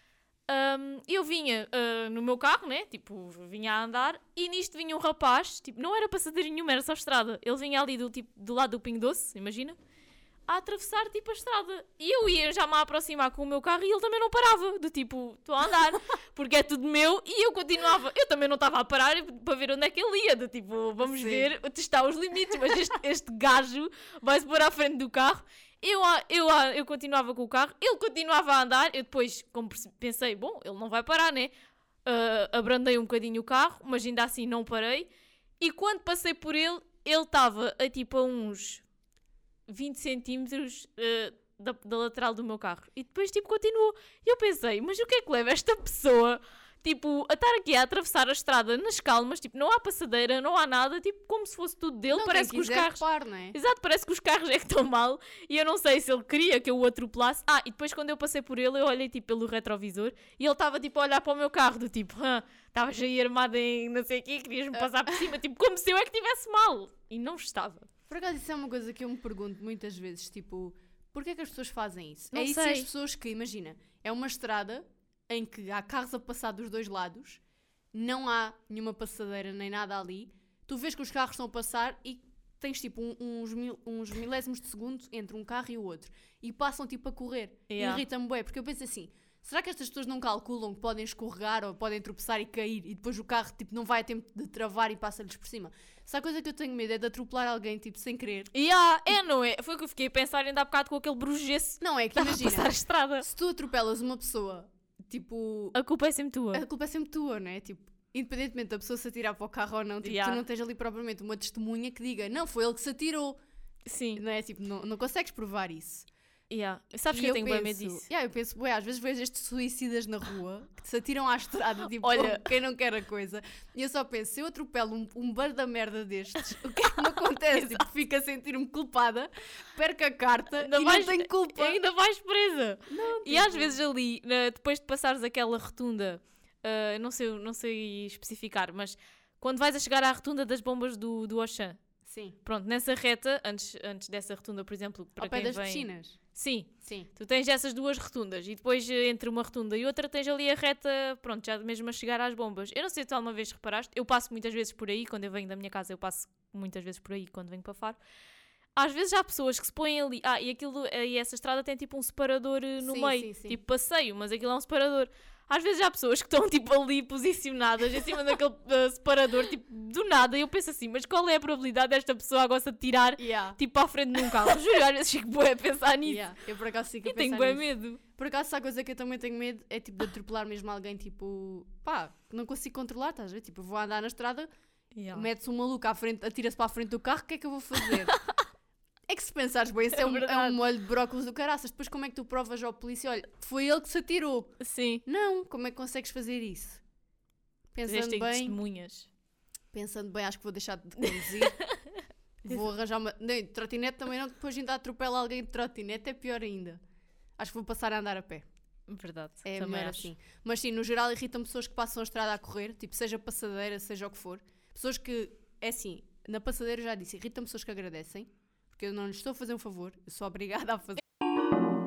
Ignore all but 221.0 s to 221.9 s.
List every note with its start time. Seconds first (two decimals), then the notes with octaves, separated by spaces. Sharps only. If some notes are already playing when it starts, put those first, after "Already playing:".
221.21 D4 F4 F#5 A5 D#7 F7
221.36 D#4 F4 A#4 A#5 D6
221.52 F3 F#3 A3 C4 E4 F#4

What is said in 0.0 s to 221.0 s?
Um, eu vinha uh, no meu carro, né? Tipo, vinha a andar e nisto vinha um rapaz, tipo, não era passadeiro nenhum, era só estrada. Ele vinha ali do, tipo, do lado do Pingo Doce, imagina, a atravessar tipo a estrada. E eu ia já me aproximar com o meu carro e ele também não parava, do tipo, estou a andar, porque é tudo meu e eu continuava. Eu também não estava a parar para ver onde é que ele ia, do tipo, vamos Sim. ver, testar os limites, mas este, este gajo vai-se pôr à frente do carro. Eu, eu, eu continuava com o carro, ele continuava a andar. Eu depois como pensei, bom, ele não vai parar, né? Ah, abrandei um bocadinho o carro, mas ainda assim não parei. E quando passei por ele, ele estava a tipo a uns 20 centímetros ah, da, da lateral do meu carro. E depois tipo continuou. E eu pensei, mas o que é que leva esta pessoa? Tipo, a estar aqui a atravessar a estrada nas calmas, tipo, não há passadeira, não há nada, tipo, como se fosse tudo dele, Não, parece que os carros é? Exato, parece que os carros é que estão mal e eu não sei se ele queria que eu o atropelasse. Ah, e depois quando eu passei por ele, eu olhei tipo pelo retrovisor e ele estava tipo a olhar para o meu carro, do tipo, "Hã, estavas aí armado em não sei o quê, querias-me passar por cima, tipo, como se eu é que estivesse mal. E não estava. Por acaso, isso é uma coisa que eu me pergunto muitas vezes, tipo, porquê é que as pessoas fazem isso? Não é isso sei. as pessoas que, imagina, é uma estrada em que há carros a passar dos dois lados, não há nenhuma passadeira nem nada ali, tu vês que os carros estão a passar e tens tipo um- uns, mil- uns milésimos de segundo entre um carro e o outro e passam tipo a correr. Yeah. Irrita-me bué, porque eu penso assim, será que estas pessoas não calculam que podem escorregar ou podem tropeçar e cair e depois o carro tipo não vai a tempo de travar e passa-lhes por cima? Se a coisa que eu tenho medo é de atropelar alguém tipo sem querer. E ah, é, não é? Foi o que eu fiquei a pensar ainda há bocado com aquele brugesso Não, é que imagina, passar a estrada. se tu atropelas uma pessoa, tipo, A culpa é sempre tua. a culpa é sempre tua, não é? Tipo, independentemente da pessoa se atirar para o carro ou não, tipo, Yeah. tu não tens ali propriamente uma testemunha que diga, não, foi ele que se atirou, Sim, não é? Tipo, não, não consegues provar isso. Yeah. sabes E que eu tenho bem medo penso, disso. yeah, eu penso, bué, às vezes vejo estes suicidas na rua que se atiram à estrada, tipo, Olha- quem não quer a coisa. E eu só penso, se eu atropelo um, um bar da merda destes, o que é que me acontece? tipo, fico a sentir-me culpada, perco a carta Ainda e vais- não tenho culpa. Ainda vais presa. e tipo- às vezes ali, na- depois de passares aquela rotunda, ah, não, sei, não sei especificar, mas quando vais a chegar à rotunda das bombas do, do Auchan, Sim. pronto, nessa reta, antes, antes dessa rotunda, por exemplo, para Ao pé quem das vem... piscinas. Sim, Sim. tu tens essas duas rotundas e depois eh, entre uma rotunda e outra tens ali a reta, pronto, já mesmo a chegar às bombas. Eu não sei se tu alguma vez reparaste, eu passo muitas vezes por aí, quando eu venho da minha casa eu passo muitas vezes por aí quando venho para Faro. Às vezes há pessoas que se põem ali, ah, e aquilo, eh, e essa estrada tem tipo um separador eh, no Sim, meio, sim, sim. tipo passeio, mas aquilo é um separador. Às vezes há pessoas que estão tipo ali posicionadas em cima daquele eh, separador, tipo do nada, e eu penso assim, mas qual é a probabilidade desta pessoa agora se tirar Yeah. tipo para a frente de um carro? Juro, às vezes fico bué a pensar nisso. Yeah. Eu por acaso fico a E tenho pensar bem nisso. medo. Por acaso, há coisa que eu também tenho medo é tipo de atropelar mesmo alguém, tipo, pá, que não consigo controlar, estás a ver? Tipo, vou andar na estrada, Yeah. mete-se um maluco à frente, atira-se para a frente do carro, o que é que eu vou fazer? é que se pensares bem, isso é, É um, é um molho de brócolis do caraças, depois como é que tu provas ao polícia, olha, foi ele que se atirou? Sim. Não, como é que consegues fazer isso? Pensando Fizeste bem, testemunhas. Pensando bem, acho que vou deixar de conduzir. vou arranjar uma. Nem, de trotinete também não, depois ainda atropela alguém de trotinete, é pior ainda. Acho que vou passar a andar a pé. Verdade. É também melhor assim. Mas sim, no geral irritam pessoas que passam a estrada a correr, tipo, seja passadeira, seja o que for. Pessoas que, é assim, na passadeira já disse, irritam pessoas que agradecem, porque eu não lhes estou a fazer um favor, eu sou obrigada a fazer.